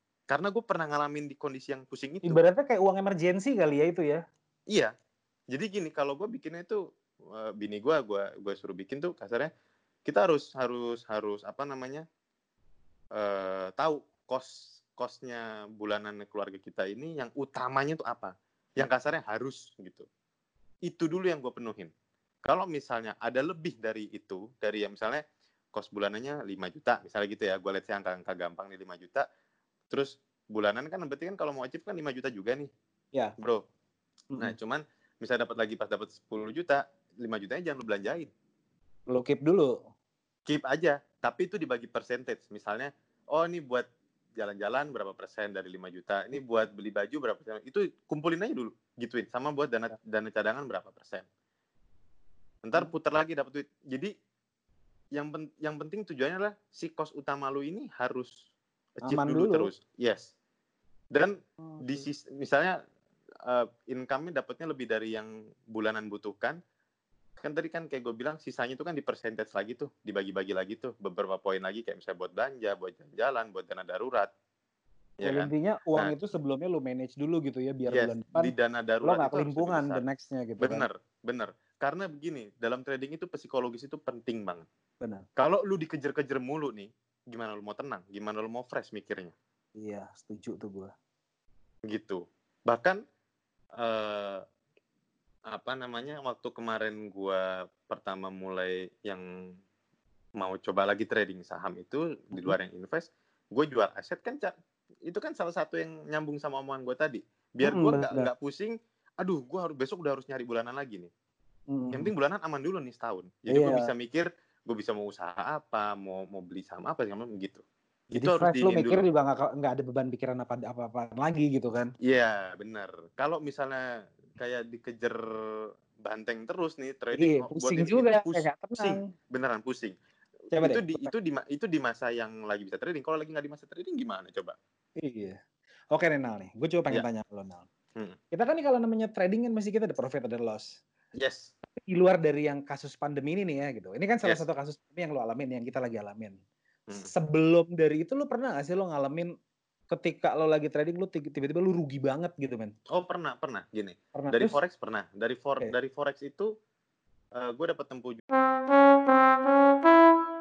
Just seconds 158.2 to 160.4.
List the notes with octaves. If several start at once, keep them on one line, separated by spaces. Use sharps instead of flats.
C4
C#4
C4
C#4
E4